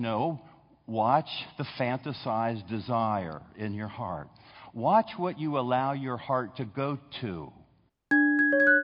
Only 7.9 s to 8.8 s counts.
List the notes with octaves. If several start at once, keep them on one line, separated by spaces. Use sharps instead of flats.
D4 G#6
G#6
C#5
G#6
F#6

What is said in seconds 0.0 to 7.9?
no, watch the fantasized desire in your heart. Watch what you allow your heart to go to.